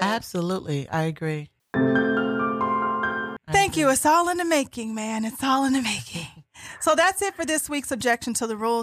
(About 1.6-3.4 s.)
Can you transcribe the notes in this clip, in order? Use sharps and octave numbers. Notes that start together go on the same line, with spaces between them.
C3 A3 C4 A6
G6
F6
D6
C6
F6
G6